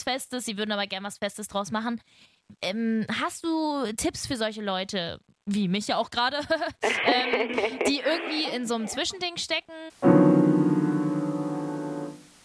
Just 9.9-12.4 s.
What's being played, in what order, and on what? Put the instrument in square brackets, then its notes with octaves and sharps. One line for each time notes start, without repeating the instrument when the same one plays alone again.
[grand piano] D3 D#3 F3 F#3 B3 C#4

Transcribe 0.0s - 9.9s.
Festes, sie würden aber gerne was Festes draus machen. Ähm, hast du Tipps für solche Leute, wie mich ja auch gerade, ähm, die irgendwie in so einem Zwischending stecken?